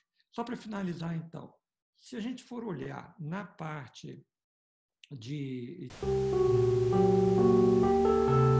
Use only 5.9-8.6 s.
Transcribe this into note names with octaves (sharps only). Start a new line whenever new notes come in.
C2 G4
F#4
A#2
F#3 G4
A#3 F#4
D2 G4
A4
C3 A4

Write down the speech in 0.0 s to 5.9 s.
Só para finalizar, então, se a gente for olhar na parte de,